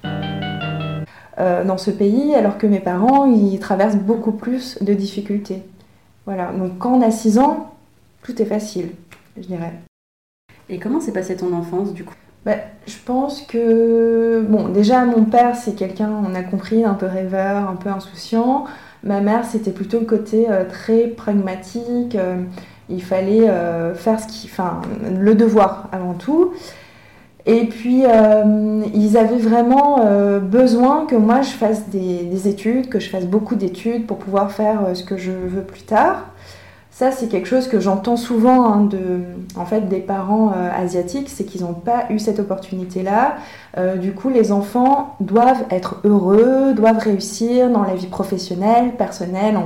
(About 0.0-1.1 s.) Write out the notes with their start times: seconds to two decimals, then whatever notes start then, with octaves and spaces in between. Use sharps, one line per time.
0.04 G2 D#3 G3 F#5
0.23 G5
0.42 F#5
0.60 G2 D#3 G3 F5
0.80 E5